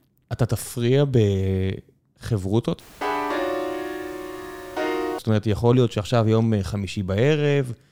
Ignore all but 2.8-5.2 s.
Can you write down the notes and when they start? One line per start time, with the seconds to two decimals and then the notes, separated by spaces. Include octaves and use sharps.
3.01 D4 G4 G#4 E5 F#5 B5
3.30 D#4 F4 F#4 C#5 D5
4.76 D#4 F4 F#4 A#4 D#5 F5